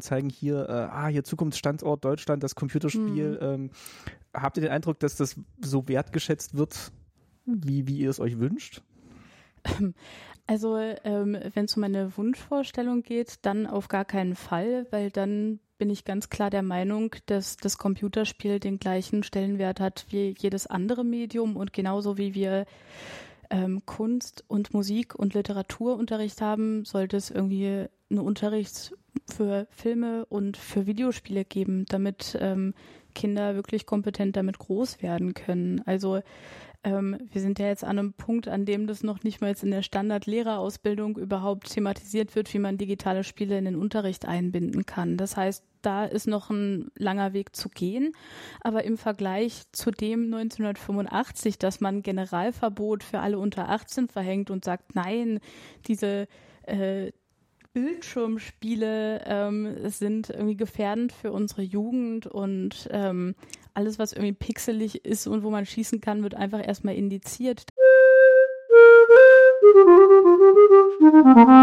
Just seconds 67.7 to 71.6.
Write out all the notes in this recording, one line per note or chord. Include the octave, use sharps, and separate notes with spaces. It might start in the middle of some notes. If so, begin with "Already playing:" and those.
C5
A#4
A#4
C5
G#4
G4
F4
G4
G4
F4
G4
G#4
G4
D#4
D#4
C4
A#3
C4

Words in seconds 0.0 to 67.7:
zeigen hier, äh, ah, hier Zukunftsstandort Deutschland, das Computerspiel. Mhm. Ähm, habt ihr den Eindruck, dass das so wertgeschätzt wird, wie, wie ihr es euch wünscht? Also, ähm, wenn es um meine Wunschvorstellung geht, dann auf gar keinen Fall, weil dann bin ich ganz klar der Meinung, dass das Computerspiel den gleichen Stellenwert hat wie jedes andere Medium und genauso wie wir ähm, Kunst und Musik und Literaturunterricht haben, sollte es irgendwie einen Unterricht für Filme und für Videospiele geben, damit ähm, Kinder wirklich kompetent damit groß werden können. Also ähm, wir sind ja jetzt an einem Punkt, an dem das noch nicht mal jetzt in der Standardlehrerausbildung überhaupt thematisiert wird, wie man digitale Spiele in den Unterricht einbinden kann. Das heißt, da ist noch ein langer Weg zu gehen. Aber im Vergleich zu dem 1985, dass man Generalverbot für alle unter 18 verhängt und sagt, nein, diese äh, Bildschirmspiele ähm, sind irgendwie gefährdend für unsere Jugend und ähm, alles, was irgendwie pixelig ist und wo man schießen kann, wird einfach erstmal indiziert.